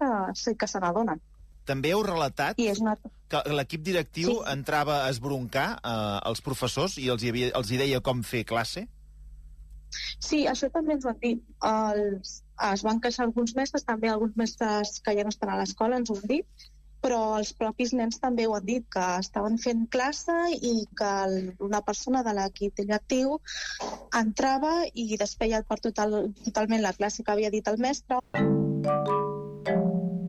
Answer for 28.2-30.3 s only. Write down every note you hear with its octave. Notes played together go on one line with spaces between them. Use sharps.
D3 G3 G#3 C4 E4 A4
D5 F#5 D6
G#4 B5 D6
F3 F#3 G#3 G4 C#5 D#5